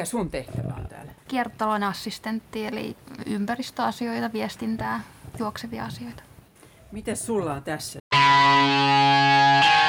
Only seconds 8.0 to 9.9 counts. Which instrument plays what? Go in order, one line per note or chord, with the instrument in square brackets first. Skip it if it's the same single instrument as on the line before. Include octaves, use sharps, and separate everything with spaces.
[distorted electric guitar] C#3 [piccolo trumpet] B5
[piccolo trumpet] G#5
[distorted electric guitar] D#3